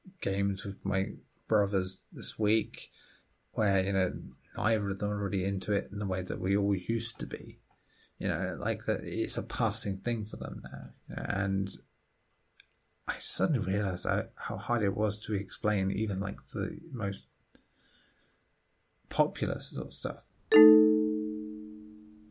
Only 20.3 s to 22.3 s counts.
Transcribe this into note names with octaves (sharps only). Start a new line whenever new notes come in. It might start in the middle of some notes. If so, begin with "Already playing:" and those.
A3 D#4 A4